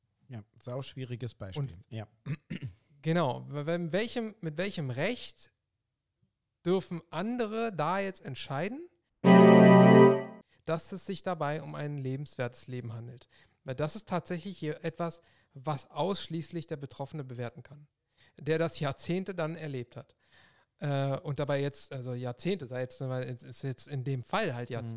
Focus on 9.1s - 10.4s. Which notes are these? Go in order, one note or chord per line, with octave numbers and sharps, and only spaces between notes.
C3 F#3 A3 G4 D#5 B5